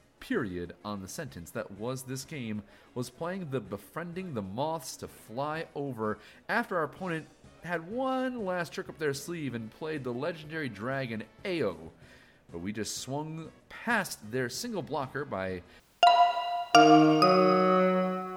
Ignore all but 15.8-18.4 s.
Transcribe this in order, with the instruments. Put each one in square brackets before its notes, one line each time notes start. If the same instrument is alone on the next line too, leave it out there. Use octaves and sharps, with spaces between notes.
[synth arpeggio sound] F5 B5
[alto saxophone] D#3 [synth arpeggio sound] F5 D6 F6
[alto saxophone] F#3 [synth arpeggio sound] D#6